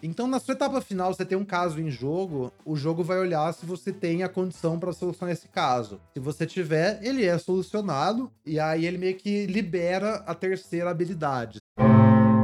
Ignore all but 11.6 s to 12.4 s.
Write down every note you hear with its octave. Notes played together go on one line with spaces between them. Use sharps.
A2 C3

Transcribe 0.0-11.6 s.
Então, na sua etapa final, você tem um caso em jogo, o jogo vai olhar se você tem a condição para solucionar esse caso. Se você tiver, ele é solucionado, e aí ele meio que libera a terceira habilidade,